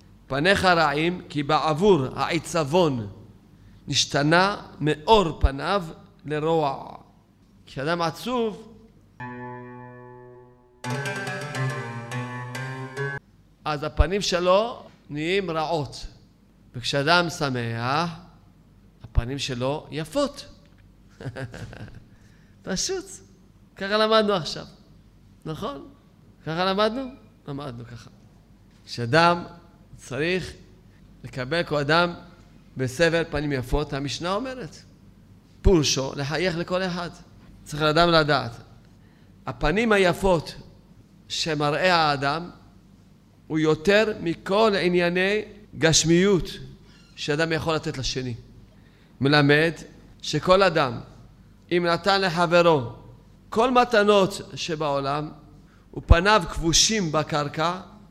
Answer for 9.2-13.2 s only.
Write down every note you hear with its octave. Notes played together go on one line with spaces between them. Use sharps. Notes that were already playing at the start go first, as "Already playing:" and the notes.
Already playing: B2
B2
D3
C#3
G3
G3
F#3
D3
C3
A#2
B2
C3
C#3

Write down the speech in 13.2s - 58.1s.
אז הפנים שלו נהיים רעות. וכשאדם שמח, הפנים שלו יפות. פשוט. ככה למדנו עכשיו. נכון? ככה למדנו? למדנו ככה. כשאדם צריך לקבל כל אדם בסבל פנים יפות, המשנה אומרת. פורשו, לחייך לכל אחד. צריך לאדם לדעת. הפנים היפות שמראה האדם הוא יותר מכל ענייני גשמיות שאדם יכול לתת לשני. מלמד שכל אדם, אם נתן לחברו כל מתנות שבעולם, ופניו כבושים בקרקע,